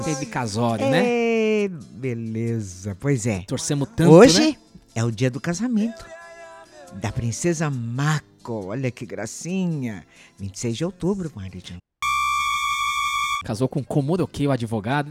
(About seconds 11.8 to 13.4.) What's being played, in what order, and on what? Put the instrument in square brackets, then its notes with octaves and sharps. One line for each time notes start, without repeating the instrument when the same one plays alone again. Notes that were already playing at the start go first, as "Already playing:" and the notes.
[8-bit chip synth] C#6 D6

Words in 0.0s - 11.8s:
Teve casório, né? Beleza, pois é. Torcemos tanto, Hoje né? É o dia do casamento da princesa Mako. Olha que gracinha. 26 de outubro, Maridinho.